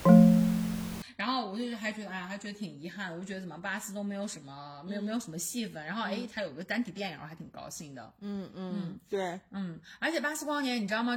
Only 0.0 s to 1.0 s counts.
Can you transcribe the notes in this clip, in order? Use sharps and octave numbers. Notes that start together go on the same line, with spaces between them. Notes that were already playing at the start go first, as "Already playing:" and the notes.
F3 A3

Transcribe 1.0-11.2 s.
然后我就还觉得，哎呀，还觉得挺遗憾的，我就觉得怎么巴斯都没有什么，没有没有什么戏份。然后哎，他有个单体电影，我还挺高兴的。嗯嗯，对，嗯，而且巴斯光年，你知道吗？